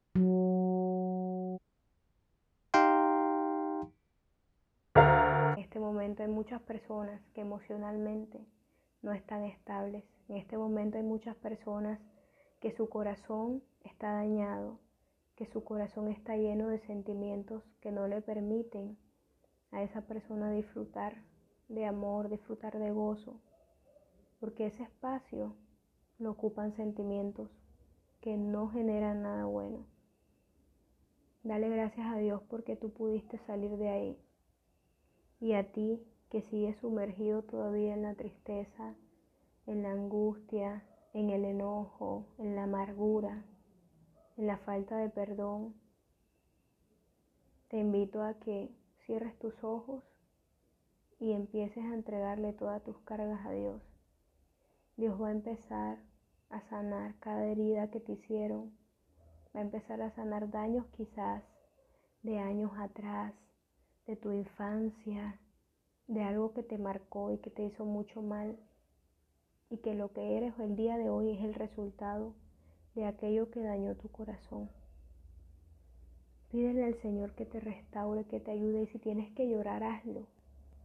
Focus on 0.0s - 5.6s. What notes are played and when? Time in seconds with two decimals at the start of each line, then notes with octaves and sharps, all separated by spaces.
0.16 F#3
2.74 D#4 G4 F5 G5 A#5 C6
4.95 D2 A#4 F5 A#5